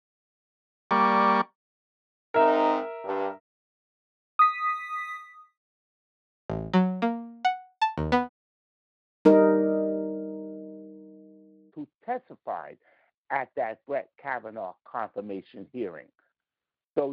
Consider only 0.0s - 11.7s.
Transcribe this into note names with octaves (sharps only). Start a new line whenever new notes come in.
G3 A#3 D5 C#6
G#2 C4 D#4 A#4 E5
G2
D#6 B6
A1
F#3
A#3
F#5
A5
D#2
B3
G3 D#4 A#4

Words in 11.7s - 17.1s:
who testified at that Brett Kavanaugh confirmation hearing. So,